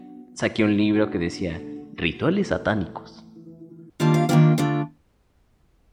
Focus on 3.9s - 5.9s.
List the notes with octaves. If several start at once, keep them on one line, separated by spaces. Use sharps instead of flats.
D#3 G3 A#3 D4 F4 A5
F5
D#3 G3 A#3 D4 F4 G5
D3 A3 D4 F4